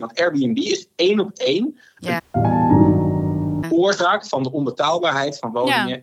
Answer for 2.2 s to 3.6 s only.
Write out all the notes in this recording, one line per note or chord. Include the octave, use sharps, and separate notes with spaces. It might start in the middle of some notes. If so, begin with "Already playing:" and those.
E2 B2 G3 F5
G#5
A5
G#1 G2 D#3 F#3 A#5